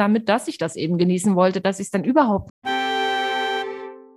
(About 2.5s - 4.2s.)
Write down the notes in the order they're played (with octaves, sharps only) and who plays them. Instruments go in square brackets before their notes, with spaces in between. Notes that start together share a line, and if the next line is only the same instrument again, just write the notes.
[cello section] C4 G4 A4 [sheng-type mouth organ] G5